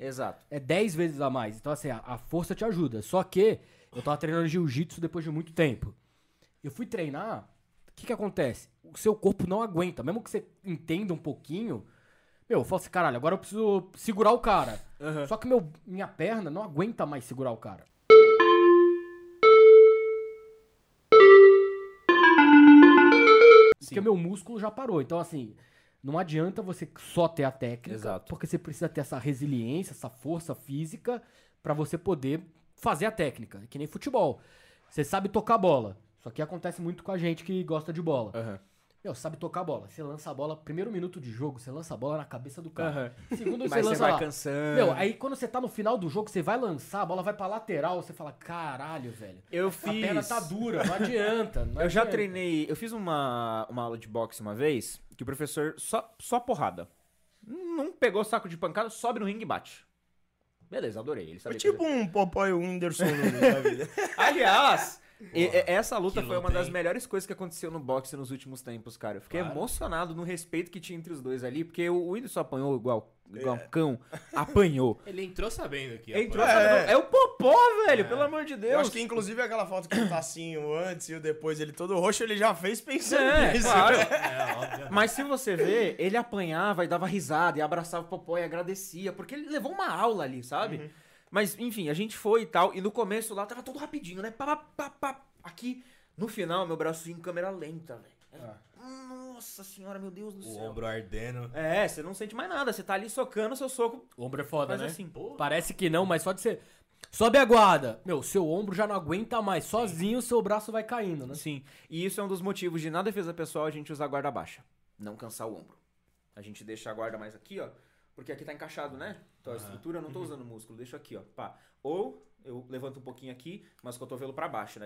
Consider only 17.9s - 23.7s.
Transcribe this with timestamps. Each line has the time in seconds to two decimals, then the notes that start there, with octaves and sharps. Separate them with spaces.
18.10 A4
18.40 F4
19.43 A4
21.12 A4
21.20 G4
22.09 F4
22.23 E4
22.38 D4
22.53 D4
22.67 D4
22.83 F4
22.97 D4
23.12 A#4
23.27 A4
23.41 A#4
23.51 A4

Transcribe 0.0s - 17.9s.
Exato. É 10 vezes a mais. Então, assim, a, a força te ajuda. Só que eu tava treinando jiu-jitsu depois de muito tempo. Eu fui treinar, o que que acontece? O seu corpo não aguenta. Mesmo que você entenda um pouquinho, meu, eu falo assim, caralho, agora eu preciso segurar o cara. Só que meu, minha perna não aguenta mais segurar o cara.